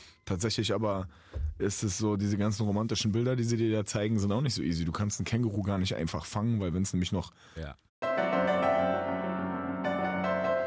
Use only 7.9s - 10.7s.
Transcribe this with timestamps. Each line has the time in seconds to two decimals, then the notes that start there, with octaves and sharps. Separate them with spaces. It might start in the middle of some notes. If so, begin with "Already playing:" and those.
8.02 C4 C5 E5
8.17 F#3 D5 F#5
8.32 F#2 C5 E5
8.47 C4 D5 F#5
8.62 F#2 E5 G5
8.78 F#2
8.94 F#3
9.08 F#2
9.24 F#3
9.39 F#2
9.54 F#2
9.69 F#2
9.84 F#2 D5 F#5
9.98 F#3
10.04 D5 F#5
10.14 F#2
10.24 C4 C5 E5
10.44 C5 E5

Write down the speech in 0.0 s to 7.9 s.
Tatsächlich aber ist es so, diese ganzen romantischen Bilder, die sie dir da zeigen, sind auch nicht so easy. Du kannst einen Känguru gar nicht einfach fangen, weil wenn es nämlich noch ja.